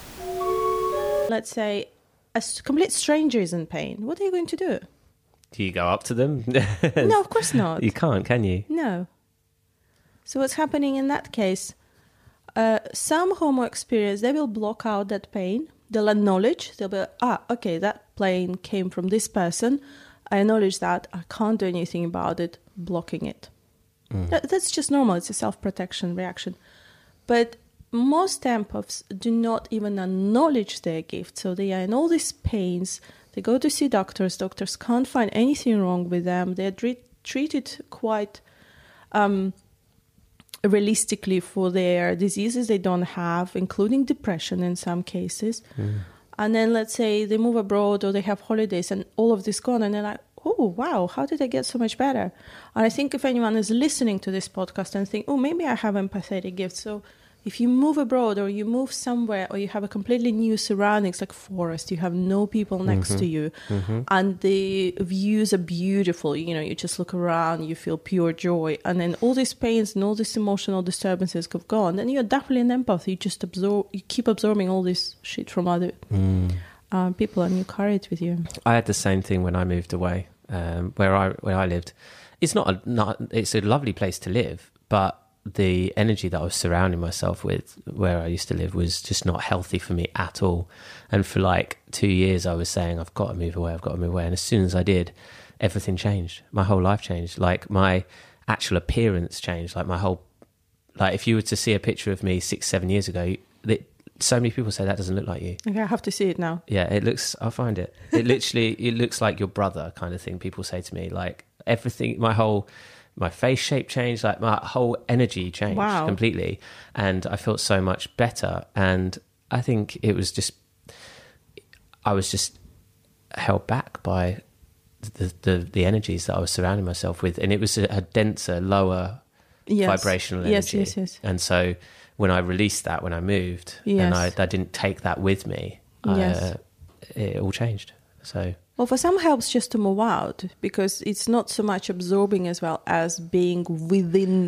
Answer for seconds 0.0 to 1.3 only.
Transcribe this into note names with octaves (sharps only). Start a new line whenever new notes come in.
F#4 F5
F#4 A4 C#6
G#4 C#5 D5 G#5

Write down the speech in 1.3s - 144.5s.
let's say a complete stranger is in pain, what are you going to do? Do you go up to them? no, of course not. You can't, can you? No. So what's happening in that case? Uh, some homo experience they will block out that pain. They'll acknowledge. They'll be ah okay that pain came from this person. I acknowledge that. I can't do anything about it. Blocking it. That- that's just normal. It's a self protection reaction. But most empaths do not even acknowledge their gift. So they are in all these pains. They go to see doctors. Doctors can't find anything wrong with them. They're tre- treated quite um, realistically for their diseases they don't have, including depression in some cases. And then let's say they move abroad or they have holidays and all of this gone, and they're like, oh, wow, how did I get so much better? And I think if anyone is listening to this podcast and think, oh, maybe I have empathetic gifts. So if you move abroad or you move somewhere or you have a completely new surroundings like forest, you have no people next to you, and the views are beautiful. You know, you just look around, you feel pure joy, and then all these pains and all these emotional disturbances have gone. Then you're definitely an empath. You just absorb, you keep absorbing all this shit from other um, people, and you carry it with you. I had the same thing when I moved away, um, where I where I lived. It's not a not. It's a lovely place to live, but the energy that I was surrounding myself with where I used to live was just not healthy for me at all. And for like two years, I was saying, I've got to move away, I've got to move away. And as soon as I did, everything changed. My whole life changed. Like my actual appearance changed. Like my whole, like if you were to see a picture of me six, seven years ago, it, so many people say that doesn't look like you. Okay, I have to see it now. Yeah, it looks. I'll find it. It literally, it looks like your brother, kind of thing. People say to me, like everything. My whole, my face shape changed. Like my whole energy changed Wow. completely, and I felt so much better. And I think it was just, I was just held back by the the, the energies that I was surrounding myself with, and it was a, a denser, lower Yes. vibrational energy. Yes, yes, yes. And so when I released that, when I moved, Yes. and I, I didn't take that with me, Yes. uh, it all changed. So Well, for some helps just to move out because it's not so much absorbing as well as being within